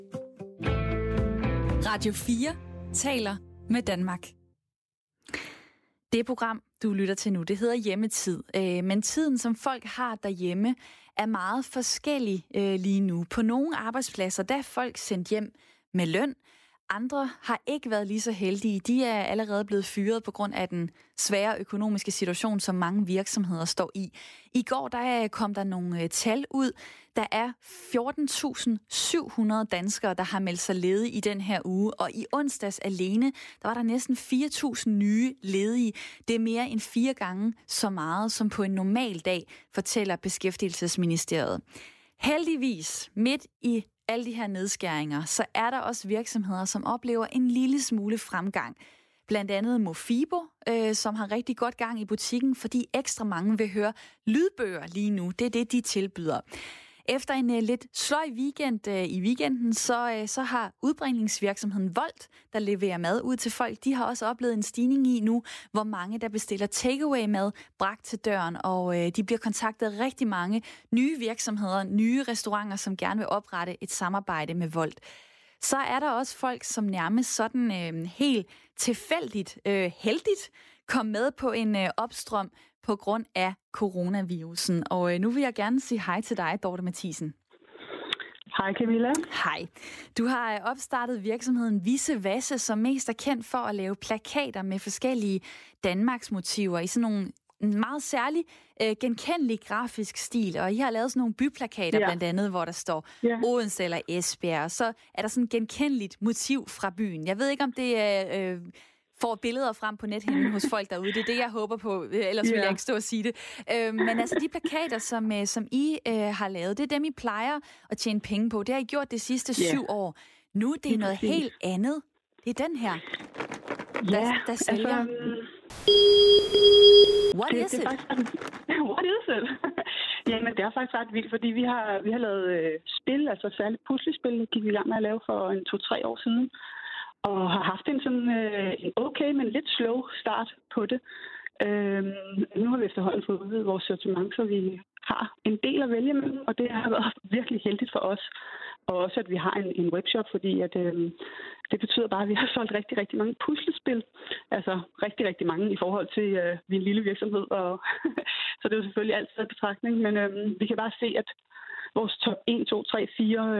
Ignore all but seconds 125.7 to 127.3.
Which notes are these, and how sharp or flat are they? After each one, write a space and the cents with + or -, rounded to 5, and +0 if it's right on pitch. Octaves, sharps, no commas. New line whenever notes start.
G#4 -30
G#4 -25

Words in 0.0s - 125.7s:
Radio 4 taler med Danmark. Det program, du lytter til nu, det hedder Hjemmetid. Øh, men tiden, som folk har derhjemme, er meget forskellig øh, lige nu. På nogle arbejdspladser, der er folk sendt hjem med løn, andre har ikke været lige så heldige. De er allerede blevet fyret på grund af den svære økonomiske situation, som mange virksomheder står i. I går der øh, kom der nogle øh, tal ud. Der er 14.700 danskere, der har meldt sig ledige i den her uge, og i onsdags alene, der var der næsten 4.000 nye ledige. Det er mere end fire gange så meget som på en normal dag, fortæller Beskæftigelsesministeriet. Heldigvis, midt i alle de her nedskæringer, så er der også virksomheder, som oplever en lille smule fremgang. Blandt andet Mofibo, øh, som har rigtig godt gang i butikken, fordi ekstra mange vil høre lydbøger lige nu. Det er det, de tilbyder. Efter en uh, lidt sløj weekend uh, i weekenden, så, uh, så har udbringningsvirksomheden Volt, der leverer mad ud til folk, de har også oplevet en stigning i nu, hvor mange, der bestiller takeaway mad bragt til døren, og uh, de bliver kontaktet rigtig mange nye virksomheder, nye restauranter, som gerne vil oprette et samarbejde med Volt. Så er der også folk, som nærmest sådan øh, helt tilfældigt, øh, heldigt, kom med på en øh, opstrøm på grund af coronavirusen. Og øh, nu vil jeg gerne sige hej til dig, Dorte Mathisen. Hej Camilla. Hej. Du har øh, opstartet virksomheden Visse Vasse, som mest er kendt for at lave plakater med forskellige Danmarks motiver i sådan nogle en meget særlig, øh, genkendelig grafisk stil, og I har lavet sådan nogle byplakater ja. blandt andet, hvor der står ja. Odense eller Esbjerg, og så er der sådan et genkendeligt motiv fra byen. Jeg ved ikke, om det er... Øh, får billeder frem på nethinden hos folk derude. Det er det, jeg håber på, øh, ellers yeah. vil jeg ikke stå og sige det. Øh, men altså, de plakater, som, øh, som I øh, har lavet, det er dem, I plejer at tjene penge på. Det har I gjort de sidste yeah. syv år. Nu det er noget helt andet. Det er den her, der, ja, der sælger. Altså,